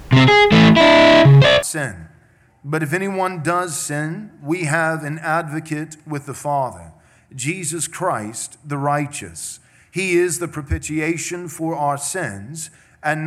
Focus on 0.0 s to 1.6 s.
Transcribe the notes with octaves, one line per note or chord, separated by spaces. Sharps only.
C3 C4
G#4
E3 A3
D4 E4
C#3
C5 D5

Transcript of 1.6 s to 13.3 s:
sin. But if anyone does sin, we have an advocate with the Father, Jesus Christ the righteous. He is the propitiation for our sins, and